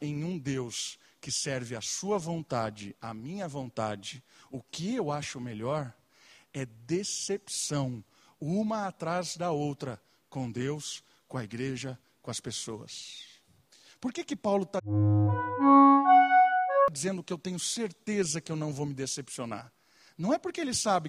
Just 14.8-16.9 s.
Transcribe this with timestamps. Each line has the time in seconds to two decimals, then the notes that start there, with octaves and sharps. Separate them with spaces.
14.81 G#2
15.27 B4
15.58 C#4
16.05 F#5
16.69 C#5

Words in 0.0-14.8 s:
em um Deus que serve a sua vontade, a minha vontade, o que eu acho melhor é decepção, uma atrás da outra, com Deus, com a igreja, com as pessoas. Por que, que Paulo está